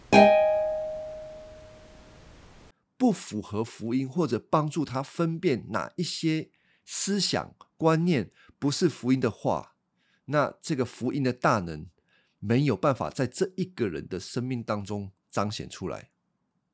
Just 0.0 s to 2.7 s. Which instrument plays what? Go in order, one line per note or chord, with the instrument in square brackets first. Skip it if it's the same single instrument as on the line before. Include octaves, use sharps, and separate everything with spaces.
[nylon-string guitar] D#5 F5 G5 G#5